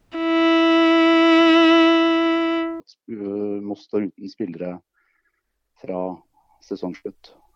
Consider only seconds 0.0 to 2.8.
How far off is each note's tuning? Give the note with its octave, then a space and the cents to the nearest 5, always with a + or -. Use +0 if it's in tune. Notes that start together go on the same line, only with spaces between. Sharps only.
E4 +0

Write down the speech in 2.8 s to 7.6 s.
at uh, Moss står uten spillere fra sesongslutt.